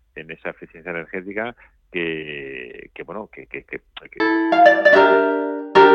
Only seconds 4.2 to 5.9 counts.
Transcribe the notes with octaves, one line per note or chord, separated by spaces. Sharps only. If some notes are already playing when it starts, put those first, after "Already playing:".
Already playing: E4 A4
F5
D5
D5
D4 G4 A#4 E5
D4 G4 A#4